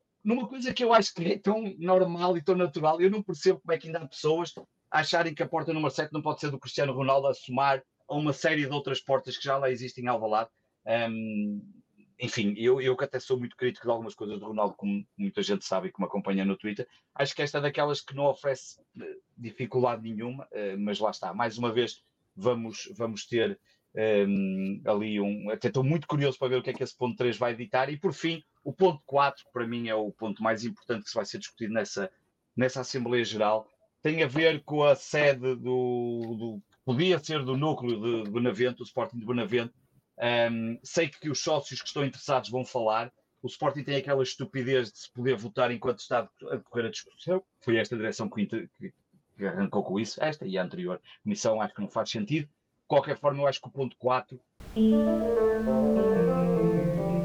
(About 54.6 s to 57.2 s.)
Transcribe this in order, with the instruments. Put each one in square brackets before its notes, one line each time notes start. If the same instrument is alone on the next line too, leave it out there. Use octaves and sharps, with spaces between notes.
[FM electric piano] A3
[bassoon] D4
E4
A#3
A3
C3
D3
[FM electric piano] G3 [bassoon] A3
[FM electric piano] F3 [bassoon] A#3
[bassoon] C4
[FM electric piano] F3
[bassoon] A#3
[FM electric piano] E3 [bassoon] A3
[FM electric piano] D3 [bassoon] F3
[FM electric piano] D3 [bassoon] G3
[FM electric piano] F3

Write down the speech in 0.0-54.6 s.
numa coisa que eu acho que é tão normal e tão natural. Eu não percebo como é que ainda há pessoas a acharem que a porta número 7 não pode ser do Cristiano Ronaldo a somar a uma série de outras portas que já lá existem em Alvalade. Um, enfim, eu, eu que até sou muito crítico de algumas coisas do Ronaldo, como muita gente sabe e que me acompanha no Twitter, acho que esta é daquelas que não oferece eh, dificuldade nenhuma, uh, mas lá está, mais uma vez vamos, vamos ter um, ali um. Até estou muito curioso para ver o que é que esse ponto 3 vai editar, e por fim, o ponto 4, que para mim é o ponto mais importante que se vai ser discutido nessa, nessa Assembleia Geral, tem a ver com a sede do, do podia ser do núcleo de Benavente, do Sporting de Benavente. Um, sei que os sócios que estão interessados vão falar. o Sporting tem aquela estupidez de se poder votar enquanto está a decorrer a discussão. Foi esta direção que, que, arrancou com isso, esta e a anterior comissão, acho que não faz sentido. De qualquer forma, eu acho que o ponto 4